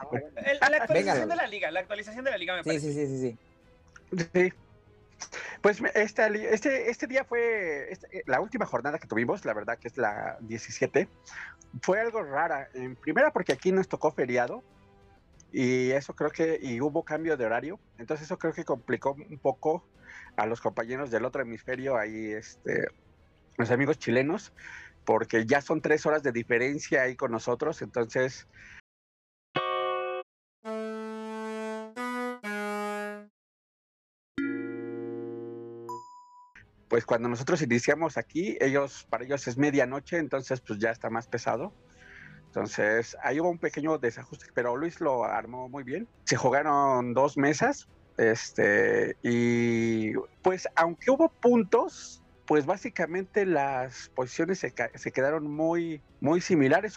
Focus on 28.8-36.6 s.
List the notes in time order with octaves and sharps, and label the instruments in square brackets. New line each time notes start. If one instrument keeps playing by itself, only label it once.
[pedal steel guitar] F#4 C5 D#5 C#6 D6
[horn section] A3
B3
G#3
[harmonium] A#2 [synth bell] C#4 E4
[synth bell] B5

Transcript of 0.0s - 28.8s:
Oh, El- la actualización Venga, de la liga, la actualización de la liga me Sí, parece. sí, sí, sí, sí. Sí. Pues esta este, este día fue este- la última jornada que tuvimos, la verdad que es la 17. Fue algo rara. En primera porque aquí nos tocó feriado y eso creo que y hubo cambio de horario, entonces eso creo que complicó un poco a los compañeros del otro hemisferio ahí, este, los amigos chilenos, porque ya son tres horas de diferencia ahí con nosotros, entonces